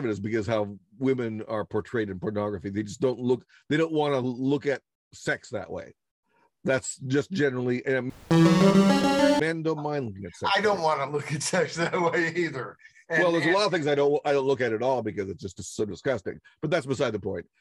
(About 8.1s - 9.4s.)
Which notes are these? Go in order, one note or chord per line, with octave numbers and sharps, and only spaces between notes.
E3
F#3
G3
G3
C#4
C#4
D4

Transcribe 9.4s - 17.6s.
men don't mind looking at sex. I don't want to look at sex that way either. And, well, there's and, a lot of things I don't I don't look at at all because it's just so disgusting. But that's beside the point.